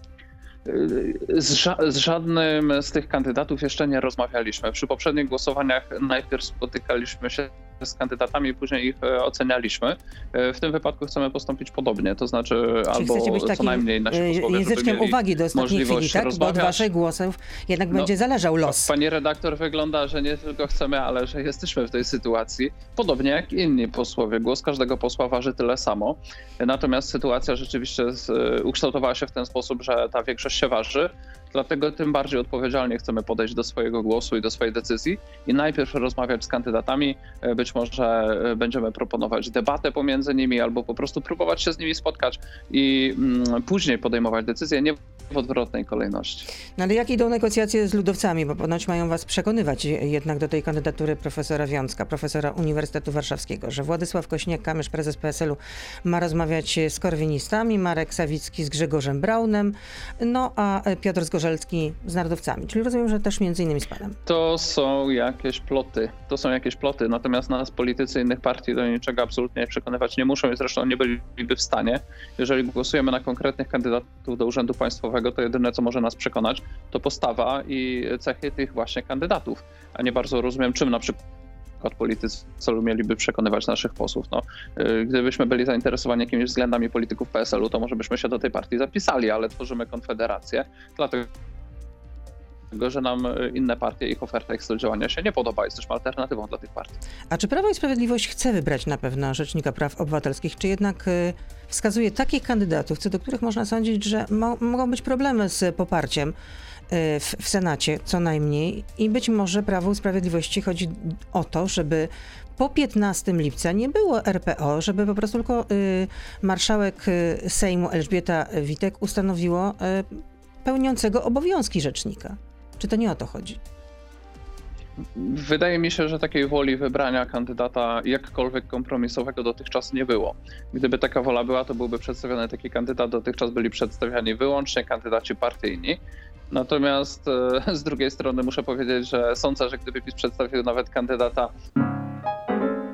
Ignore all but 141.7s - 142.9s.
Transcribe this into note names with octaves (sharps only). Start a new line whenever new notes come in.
G#2 C#3
D#5 G#5
G#3 A3 C4 G4 B4 F#5
G#3 C4 C#4 A4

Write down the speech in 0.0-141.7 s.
Z, ża z, żadnym z tych kandydatów jeszcze nie rozmawialiśmy. Przy poprzednich głosowaniach najpierw spotykaliśmy się z kandydatami, później ich e, ocenialiśmy. E, w tym wypadku chcemy postąpić podobnie, to znaczy Czyli albo być co najmniej nasi e, posłowie, języczkiem uwagi do ostatniej chwili, tak? Bo od waszych głosów jednak no, będzie zależał los. Pani redaktor wygląda, że nie tylko chcemy, ale że jesteśmy w tej sytuacji. Podobnie jak inni posłowie. Głos każdego posła waży tyle samo. Natomiast sytuacja rzeczywiście ukształtowała się w ten sposób, że ta większość się waży. Dlatego tym bardziej odpowiedzialnie chcemy podejść do swojego głosu i do swojej decyzji i najpierw rozmawiać z kandydatami. Być może będziemy proponować debatę pomiędzy nimi albo po prostu próbować się z nimi spotkać i mm, później podejmować decyzje. Nie w odwrotnej kolejności. No ale jak idą negocjacje z ludowcami, bo ponoć mają was przekonywać jednak do tej kandydatury profesora Wiącka, profesora Uniwersytetu Warszawskiego, że Władysław Kośniak-Kamysz, prezes PSL-u, ma rozmawiać z korwinistami, Marek Sawicki z Grzegorzem Braunem, no a Piotr Zgorzelski z narodowcami. Czyli rozumiem, że też między innymi z panem. To są jakieś ploty. To są jakieś ploty. Natomiast nas politycy innych partii do niczego absolutnie przekonywać nie muszą i zresztą nie byliby w stanie. Jeżeli głosujemy na konkretnych kandydatów do Urzędu Państwowego, to jedyne, co może nas przekonać, to postawa i cechy tych właśnie kandydatów. A nie bardzo rozumiem, czym na przykład politycy celu mieliby przekonywać naszych posłów. No, y, gdybyśmy byli zainteresowani jakimiś względami polityków PSL-u, to może byśmy się do tej partii zapisali, ale tworzymy konfederację, dlatego tego, że nam y, inne partie, ich oferta, ich styl działania się nie podoba. Jesteśmy alternatywą dla tych partii. A czy Prawo i Sprawiedliwość chce wybrać na pewno Rzecznika Praw Obywatelskich, czy jednak y, wskazuje takich kandydatów, co do których można sądzić, że mo mogą być problemy z poparciem y, w, w Senacie co najmniej i być może Prawo i Sprawiedliwości chodzi o to, żeby po 15 lipca nie było RPO, żeby po prostu tylko y, marszałek y, Sejmu Elżbieta Witek ustanowiło y, pełniącego obowiązki rzecznika. Czy to nie o to chodzi? Wydaje mi się, że takiej woli wybrania kandydata jakkolwiek kompromisowego dotychczas nie było. Gdyby taka wola była, to byłby przedstawiony taki kandydat. Dotychczas byli przedstawiani wyłącznie kandydaci partyjni. Natomiast e, z drugiej strony muszę powiedzieć, że sądzę, że gdyby PiS przedstawił nawet kandydata